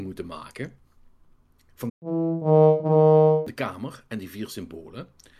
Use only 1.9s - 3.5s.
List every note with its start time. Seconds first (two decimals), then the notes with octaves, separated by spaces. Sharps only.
2.04 E3
2.42 D#3
2.81 D#3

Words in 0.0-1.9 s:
moeten maken van